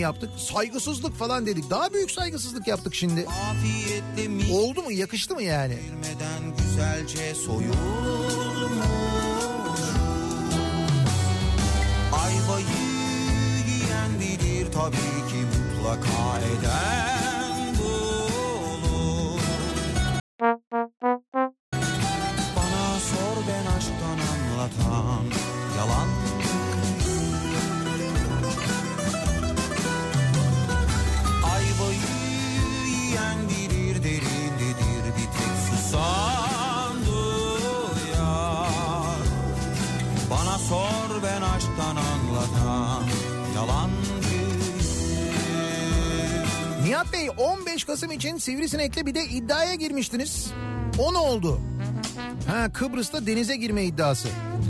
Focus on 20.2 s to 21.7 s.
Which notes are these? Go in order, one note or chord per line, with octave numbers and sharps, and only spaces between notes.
A#3
A#3
B3
C4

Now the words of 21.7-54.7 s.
anlatan yalan Nihat Bey 15 Kasım için Sivrisinek'le bir de iddiaya girmiştiniz. O ne oldu? Ha Kıbrıs'ta denize girme iddiası.